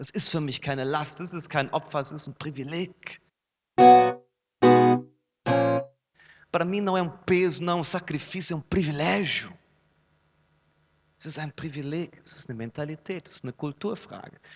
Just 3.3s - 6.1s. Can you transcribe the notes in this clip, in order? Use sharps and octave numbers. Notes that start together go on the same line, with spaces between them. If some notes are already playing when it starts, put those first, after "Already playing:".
A#2 F#3 B3 F#4
B2 G#3 B3 D#4 F#4
A#2 F3 A#3 C#4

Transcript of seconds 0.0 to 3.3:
Das ist für mich keine Last, das ist kein Opfer, das ist um Privileg.